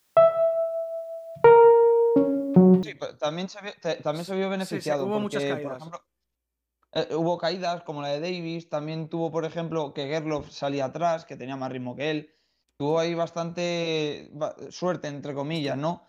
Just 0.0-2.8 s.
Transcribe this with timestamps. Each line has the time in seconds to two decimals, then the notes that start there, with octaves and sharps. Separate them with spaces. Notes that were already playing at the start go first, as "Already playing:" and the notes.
0.17 E5
1.44 A#4
2.16 C#4
2.56 F#3